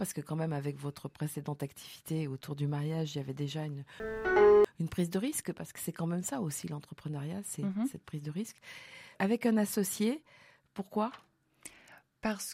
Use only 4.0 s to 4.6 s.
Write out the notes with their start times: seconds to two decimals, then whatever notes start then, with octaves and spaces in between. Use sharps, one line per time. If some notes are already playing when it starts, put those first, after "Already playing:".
Already playing: A3 A4
4.25 F#4
4.36 G#3 G#4